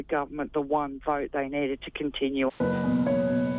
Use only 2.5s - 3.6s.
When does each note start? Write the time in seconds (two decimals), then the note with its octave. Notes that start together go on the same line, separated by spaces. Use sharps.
2.60 F#1 B4
2.83 E2 B2
3.06 F#1 C#5
3.29 E2 B2